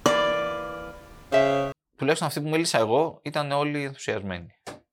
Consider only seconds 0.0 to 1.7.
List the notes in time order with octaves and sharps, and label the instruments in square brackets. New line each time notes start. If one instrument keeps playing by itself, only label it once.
[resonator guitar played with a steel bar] E3 A#3 [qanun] D5
[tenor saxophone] C#3 [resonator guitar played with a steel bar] C5 E5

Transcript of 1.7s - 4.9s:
τουλάχιστον αυτοί που μίλησα εγώ, ήταν όλοι ενθουσιασμένοι.